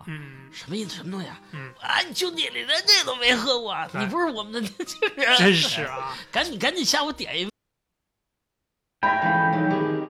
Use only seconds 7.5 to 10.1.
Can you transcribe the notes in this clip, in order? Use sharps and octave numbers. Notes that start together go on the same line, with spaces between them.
C#5 E5 G5 G#5 B5 A#6
E3 F3 G#3 A3 C#4
F#3 D#4 B4
D#3 C4 G4 G#4